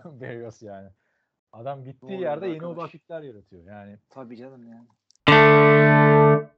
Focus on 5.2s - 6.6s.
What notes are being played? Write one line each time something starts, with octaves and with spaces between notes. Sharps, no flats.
D3 A3